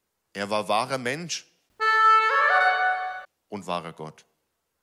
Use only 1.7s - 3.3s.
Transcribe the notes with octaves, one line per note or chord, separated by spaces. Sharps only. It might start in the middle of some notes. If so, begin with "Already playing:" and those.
A4
A4
C#5
D5
F#5
F#5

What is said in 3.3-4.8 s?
und wahrer Gott.